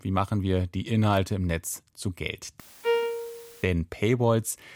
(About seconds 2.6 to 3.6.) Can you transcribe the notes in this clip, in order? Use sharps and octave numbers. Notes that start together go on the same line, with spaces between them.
A#4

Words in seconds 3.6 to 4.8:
Denn Paywalls,